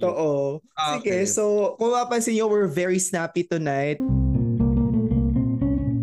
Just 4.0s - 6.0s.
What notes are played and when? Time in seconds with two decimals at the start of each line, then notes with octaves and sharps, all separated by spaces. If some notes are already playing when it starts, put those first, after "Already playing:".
Already playing: C4
4.09 C2
4.34 A#2
4.59 C2 A#3
4.77 A#3
4.85 A#2
4.94 A3
5.10 C2 A#3
5.35 A#2 C4
5.61 C2 C#4
5.78 C#4
5.87 A#2